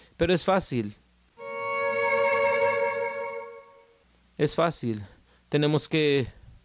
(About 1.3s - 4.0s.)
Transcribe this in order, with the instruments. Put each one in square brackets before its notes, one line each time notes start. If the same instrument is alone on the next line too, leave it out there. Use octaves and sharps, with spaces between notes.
[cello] A#4 C#5